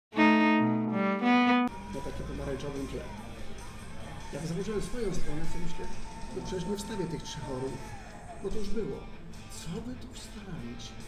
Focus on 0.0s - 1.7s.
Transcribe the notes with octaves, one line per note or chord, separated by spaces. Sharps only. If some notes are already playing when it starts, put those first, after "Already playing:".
A3 D#4
B2
G3
B3